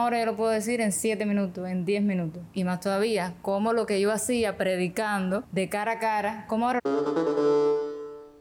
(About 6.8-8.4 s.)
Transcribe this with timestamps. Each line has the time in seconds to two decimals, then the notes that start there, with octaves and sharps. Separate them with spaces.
6.85 C#3
6.95 D3
7.05 D3
7.16 E3
7.26 D3
7.36 D3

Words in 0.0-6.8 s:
ahora yo lo puedo decir en 7 minutos, en 10 minutos? Y más todavía, ¿cómo lo que yo hacía predicando de cara a cara, cómo ahora